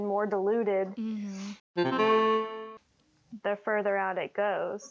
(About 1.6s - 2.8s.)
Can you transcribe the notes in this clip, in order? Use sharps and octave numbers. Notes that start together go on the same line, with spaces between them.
F3
C3
C4
A3